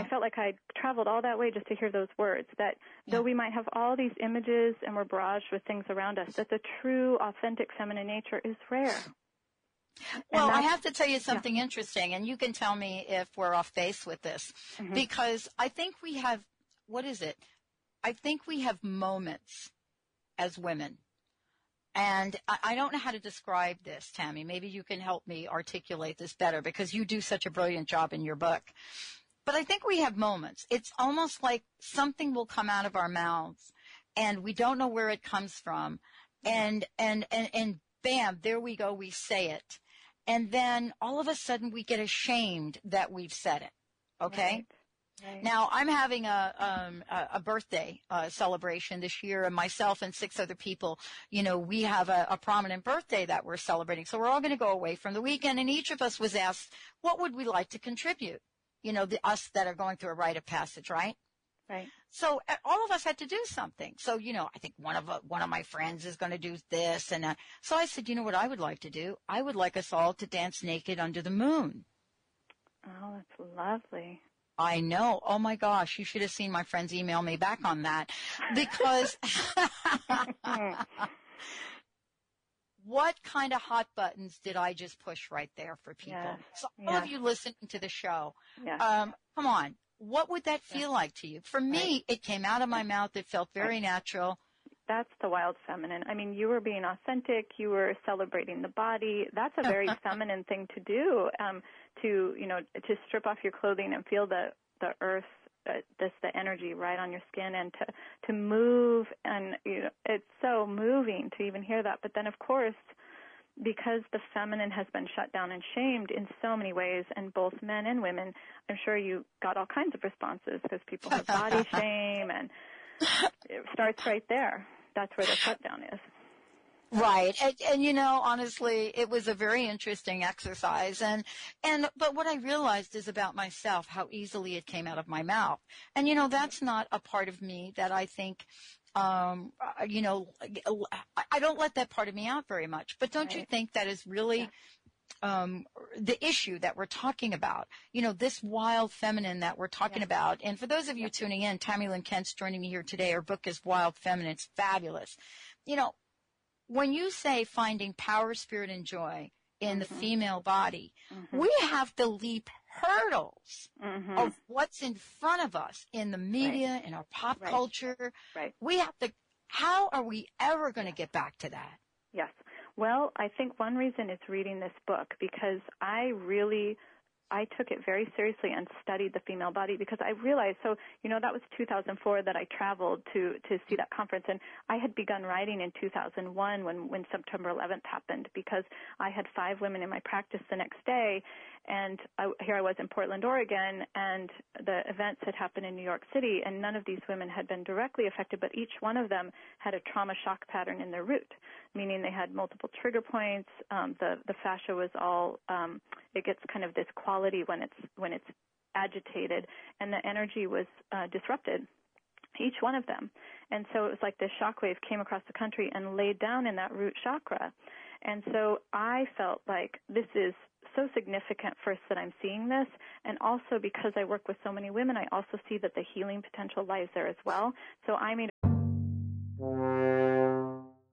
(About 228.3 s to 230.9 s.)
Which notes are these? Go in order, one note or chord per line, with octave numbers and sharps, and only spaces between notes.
G2 D3 A#3
C3